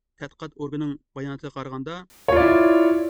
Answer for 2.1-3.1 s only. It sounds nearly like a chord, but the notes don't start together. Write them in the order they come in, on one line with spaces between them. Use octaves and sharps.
C#5 F4 D5 E4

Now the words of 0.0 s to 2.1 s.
tadqiqot organining bayonotiga qaraganda